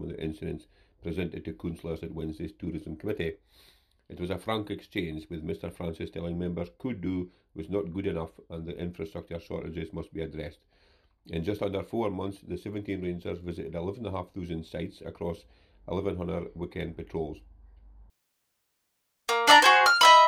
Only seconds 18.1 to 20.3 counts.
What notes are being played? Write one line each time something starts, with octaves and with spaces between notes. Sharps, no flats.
A#3
D4 D5 E5 A#5
F#4 G#4 C5
F6
D#5 E5 B5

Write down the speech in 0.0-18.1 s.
of the incidents presented to councillors at Wednesday's Tourism Committee. It was a frank exchange, with Mr Francis telling members could do was not good enough and the infrastructure shortages must be addressed. In just under four months, the 17 Rangers visited 11,500 sites across 1,100 weekend patrols.